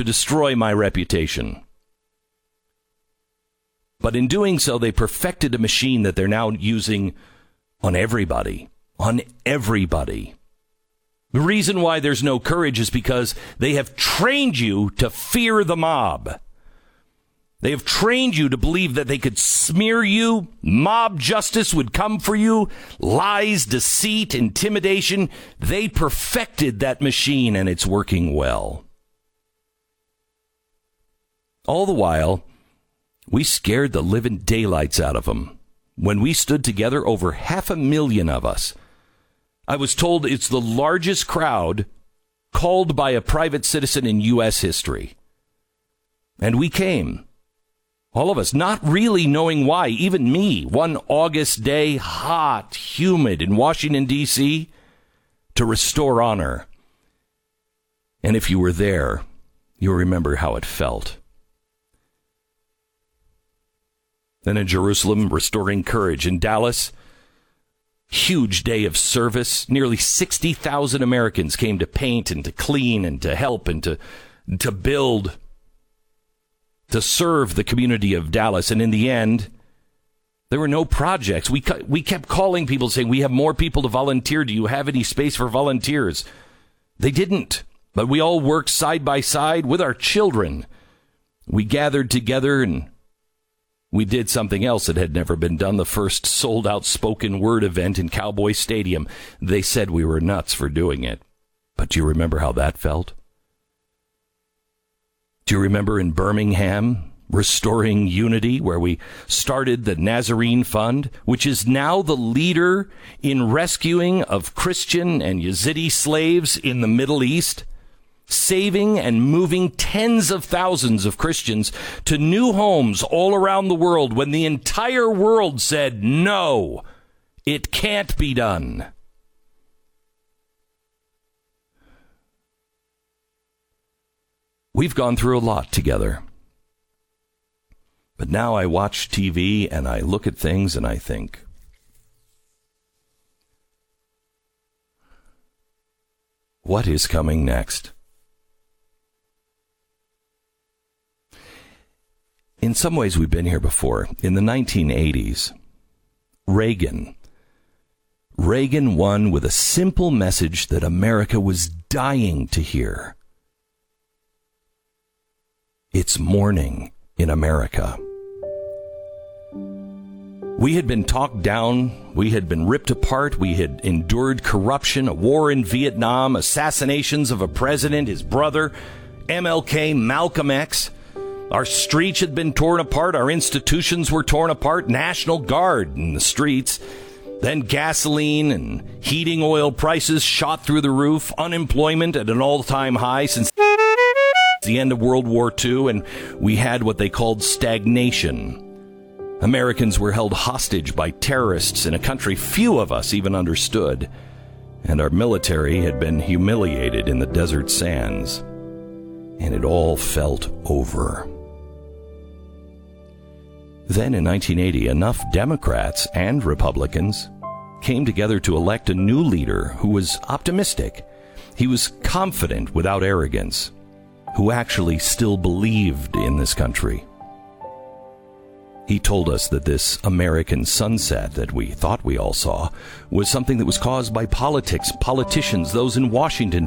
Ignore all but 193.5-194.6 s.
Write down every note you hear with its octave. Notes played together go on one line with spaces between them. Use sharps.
G#4
A4
B4
C#5
F#5